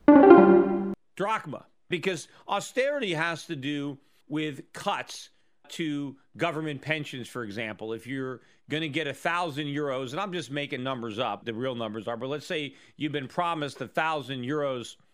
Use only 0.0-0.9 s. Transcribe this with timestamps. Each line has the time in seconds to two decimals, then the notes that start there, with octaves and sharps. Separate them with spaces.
0.08 D4
0.15 C#4
0.23 G4
0.30 F4
0.38 G3